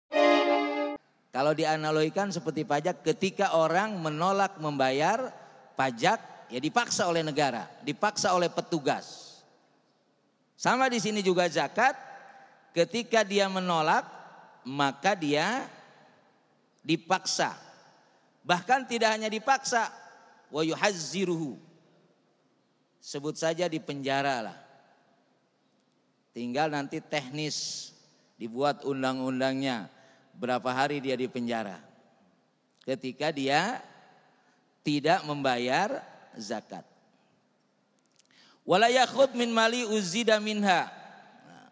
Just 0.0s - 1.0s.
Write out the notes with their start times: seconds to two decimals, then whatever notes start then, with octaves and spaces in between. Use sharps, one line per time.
0.13 D4 F4 G#4 D#5
0.47 D4 G#4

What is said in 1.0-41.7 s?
kalau dianalogikan seperti pajak ketika orang menolak membayar pajak ya dipaksa oleh negara, dipaksa oleh petugas. Sama di sini juga zakat ketika dia menolak maka dia dipaksa. Bahkan tidak hanya dipaksa wa yuhazziruhu. Sebut saja di penjara lah. Tinggal nanti teknis dibuat undang-undangnya berapa hari dia di penjara. Ketika dia tidak membayar zakat. Walayakhud min mali uzida minha.